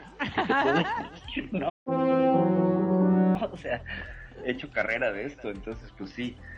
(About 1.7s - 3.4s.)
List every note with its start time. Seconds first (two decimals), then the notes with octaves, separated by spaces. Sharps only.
1.88 E3 C4
2.11 E3
2.33 E3 F#3
2.55 E3
2.78 F#3 G3
3.01 D4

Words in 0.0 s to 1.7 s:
¿Qué te puedo decir, ¿no?